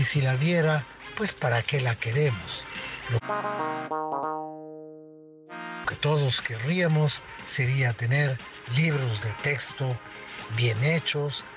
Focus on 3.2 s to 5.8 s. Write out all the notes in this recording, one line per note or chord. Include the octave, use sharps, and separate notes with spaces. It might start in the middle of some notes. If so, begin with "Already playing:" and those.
Already playing: C3 F#3 A#3 D#4
G#3
G#3
D#3
D#3
C#3
D#3
F3 A#3 D#4